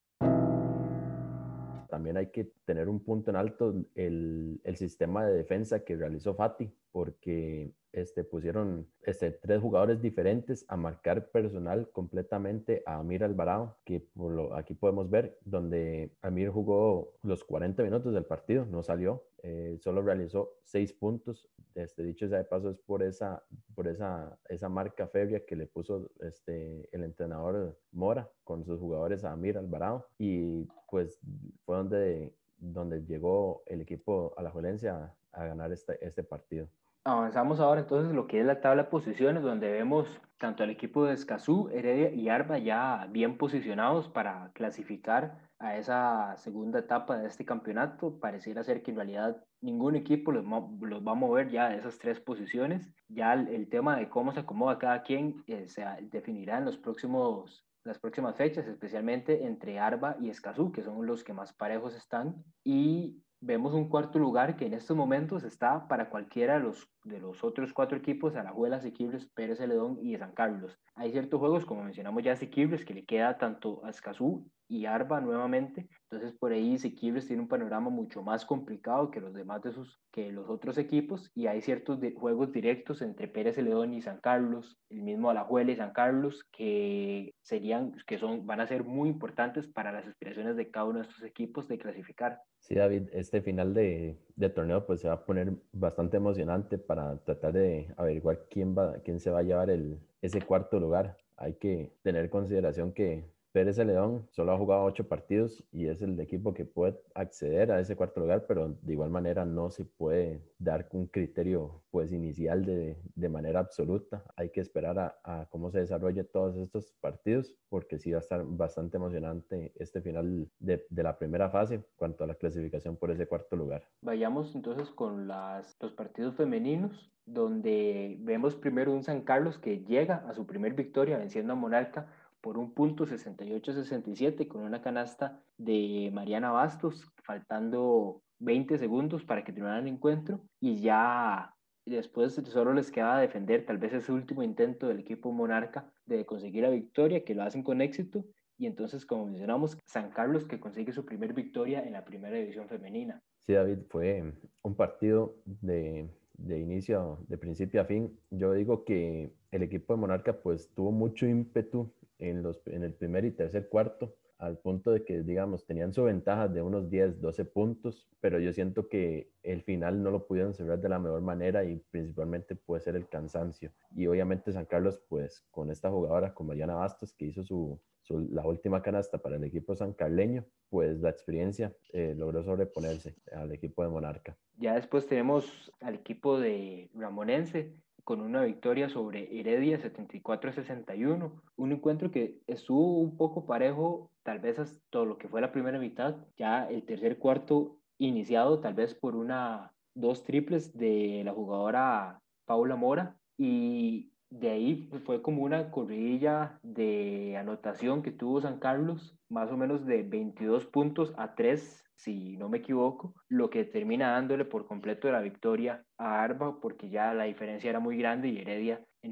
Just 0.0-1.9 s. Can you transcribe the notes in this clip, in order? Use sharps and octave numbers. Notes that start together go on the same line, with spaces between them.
B1 C3 E3 D#4 D#5 E5